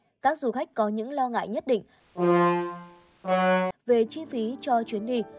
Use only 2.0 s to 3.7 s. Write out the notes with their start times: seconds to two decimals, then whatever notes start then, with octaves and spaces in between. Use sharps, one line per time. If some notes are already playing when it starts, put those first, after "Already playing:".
2.18 F3
3.25 F#3